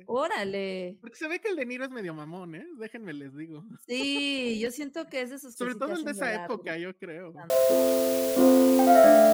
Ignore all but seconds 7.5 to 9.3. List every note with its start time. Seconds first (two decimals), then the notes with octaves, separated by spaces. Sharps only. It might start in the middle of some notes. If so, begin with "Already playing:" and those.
Already playing: C5 E5
7.70 C4 F4 A4
8.36 C4 F4 A4 C5
8.79 G5
8.87 F5
8.95 E5
9.04 A3 D4 A4 D5